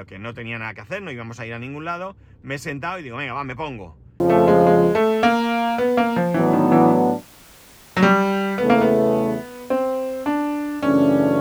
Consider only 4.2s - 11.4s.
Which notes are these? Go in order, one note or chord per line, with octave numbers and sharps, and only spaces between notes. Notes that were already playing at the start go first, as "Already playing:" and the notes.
Already playing: F2 C#3 F3
A3
G#3
G#3
A3
A#3
B3
A#3
F3
A2 E3 F#3 B3 D4
D#3
E3
F#3
G3
E2 C#3 E3 A3 B3
A#3
B3
C4
D4
F#2 C#3 E3 A3 C#4 D4